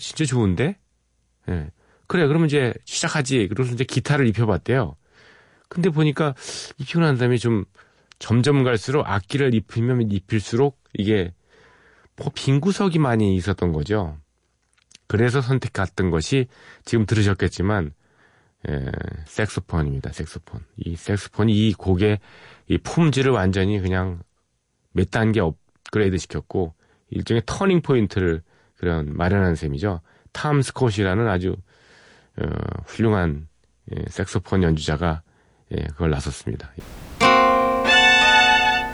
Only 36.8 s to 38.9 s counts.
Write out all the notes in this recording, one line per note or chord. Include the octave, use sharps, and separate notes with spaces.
A#3 C4 F#4
F#5 A5
D#5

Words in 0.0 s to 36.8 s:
진짜 좋은데? 예. 그래, 그러면 이제 시작하지. 그래서 이제 기타를 입혀봤대요. 근데 보니까 입히고 난 다음에 좀 점점 갈수록 악기를 입히면 입힐수록 이게 뭐빈 구석이 많이 있었던 거죠. 그래서 선택했던 것이 지금 들으셨겠지만 예, 색소폰입니다. 색소폰. 이 색소폰이 이 곡의 이 품질을 완전히 그냥 몇 단계 업그레이드 시켰고 일종의 터닝 포인트를 그런 마련한 셈이죠. 탐 스콧이라는 아주 어, 훌륭한 예, 색소폰 연주자가 예, 그걸 나섰습니다.